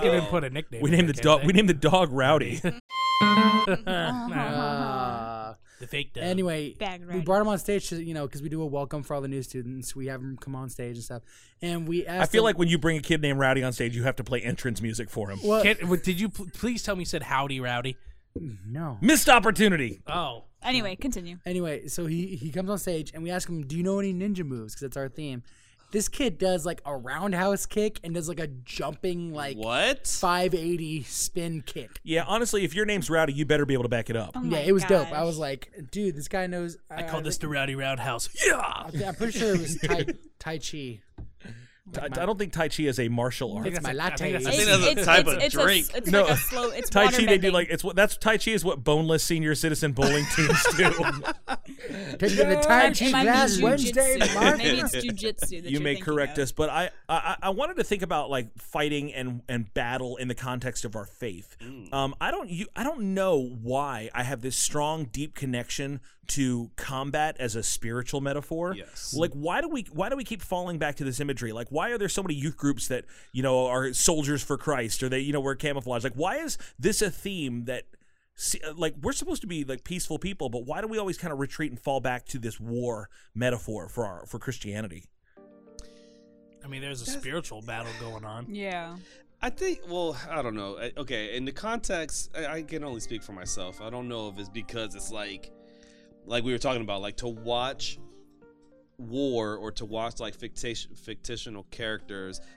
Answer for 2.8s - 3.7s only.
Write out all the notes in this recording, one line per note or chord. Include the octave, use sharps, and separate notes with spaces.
C6
G#3
A3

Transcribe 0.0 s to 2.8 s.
They didn't put a nickname. We named the dog. We named the dog Rowdy.